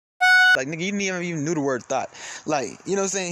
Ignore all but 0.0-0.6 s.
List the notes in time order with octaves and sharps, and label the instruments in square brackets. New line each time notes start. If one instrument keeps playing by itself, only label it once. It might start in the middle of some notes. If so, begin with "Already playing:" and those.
[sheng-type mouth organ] F#5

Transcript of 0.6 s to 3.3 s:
Like nigga, you didn't even, even knew the word thought. Like, you know what I'm saying?